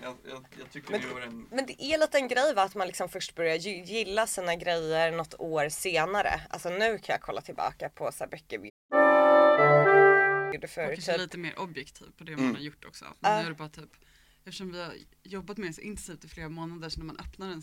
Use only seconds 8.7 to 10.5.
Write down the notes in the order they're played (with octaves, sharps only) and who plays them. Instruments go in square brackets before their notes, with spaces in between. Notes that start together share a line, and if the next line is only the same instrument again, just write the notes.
[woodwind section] F#3 C4 C#4 E4 A4 D5
D3 E5
G4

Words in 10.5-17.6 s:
gjorde förr. Och typ... lite mer objektiv på det mm. man har gjort också. Men uh. nu är det bara typ Eftersom vi har jobbat med det så intensivt i flera månader så när man öppnar den